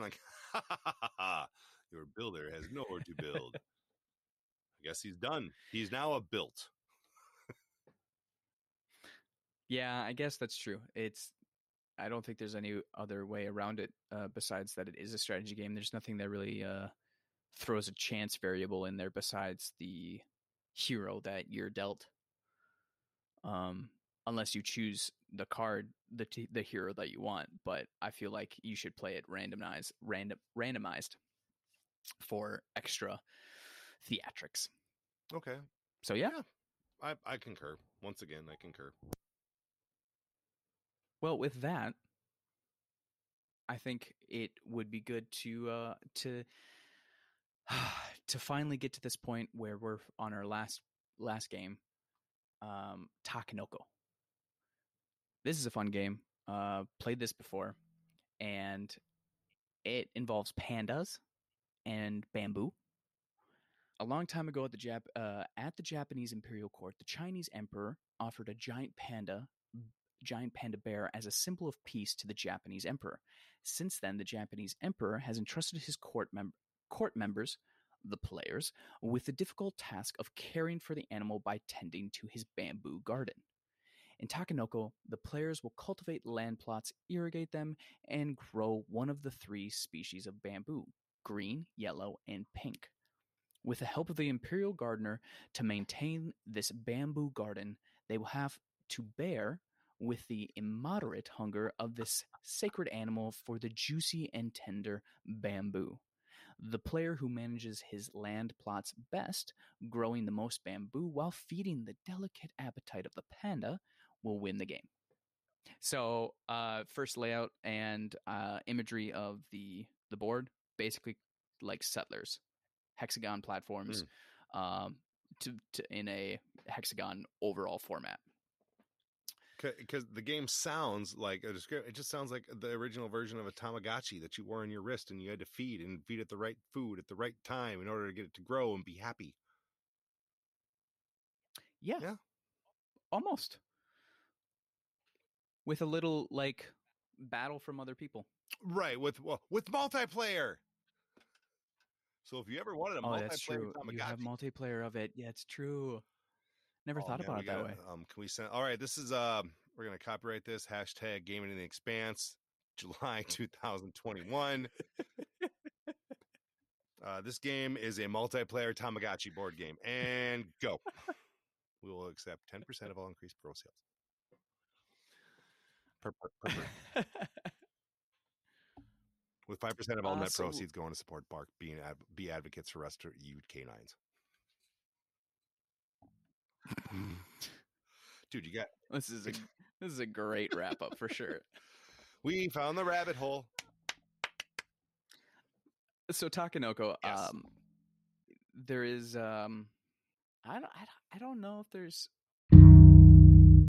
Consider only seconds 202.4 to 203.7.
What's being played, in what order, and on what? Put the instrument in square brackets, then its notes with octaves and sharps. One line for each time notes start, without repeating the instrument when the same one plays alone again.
[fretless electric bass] C2 F#2 D#3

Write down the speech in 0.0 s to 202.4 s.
Like, ha, ha, ha. your builder has nowhere to build. I guess he's done. He's now a built. Yeah, I guess that's true. It's I don't think there's any other way around it uh, besides that it is a strategy game. There's nothing that really uh, throws a chance variable in there besides the hero that you're dealt. Um, unless you choose the card, the t- the hero that you want. But I feel like you should play it randomized, random randomized for extra theatrics. Okay. So yeah, Yeah. I, I concur. Once again, I concur. Well, with that, I think it would be good to uh, to to finally get to this point where we're on our last last game, um, Takanoko. This is a fun game. Uh, played this before, and it involves pandas and bamboo. A long time ago at the Jap- uh, at the Japanese imperial court, the Chinese emperor offered a giant panda giant panda bear as a symbol of peace to the Japanese emperor. Since then, the Japanese emperor has entrusted his court, mem- court members, the players, with the difficult task of caring for the animal by tending to his bamboo garden. In Takenoko, the players will cultivate land plots, irrigate them, and grow one of the three species of bamboo green, yellow, and pink. With the help of the Imperial Gardener to maintain this bamboo garden, they will have to bear with the immoderate hunger of this sacred animal for the juicy and tender bamboo. The player who manages his land plots best, growing the most bamboo while feeding the delicate appetite of the panda, will win the game. So, uh, first layout and uh, imagery of the the board, basically like settlers, hexagon platforms, um, to, to in a hexagon overall format. because the game sounds like a description. It just sounds like the original version of a Tamagotchi that you wore on your wrist and you had to feed and feed it the right food at the right time in order to get it to grow and be happy. Yeah. Yeah. Almost. With a little like battle from other people. Right with well, with multiplayer. So if you ever wanted a Oh, multiplayer that's true. Tamagotchi, You have multiplayer of it. Yeah, it's true. Never Oh, thought man, about it that way. Um, can we send? All right, this is uh, we're gonna copyright this hashtag Gaming in the Expanse, July 2021. uh, this game is a multiplayer Tamagotchi board game, and go. we will accept 10% of all increased pro sales. Per, per, per. With 5% of all Uh, net so- proceeds going to support Bark, being ad, be advocates for rescued canines. Dude, you got this is a this is a great wrap up for sure. We found the rabbit hole. So Takanoko, Yes. um, there is um, I don't, I don't I don't know if there's